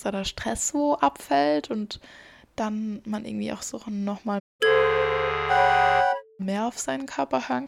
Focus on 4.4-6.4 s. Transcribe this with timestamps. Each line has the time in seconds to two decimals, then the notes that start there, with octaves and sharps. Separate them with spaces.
4.62 D#2 D3 G#4 A4 C5 G#6
5.49 C#5 F#5 G5 B5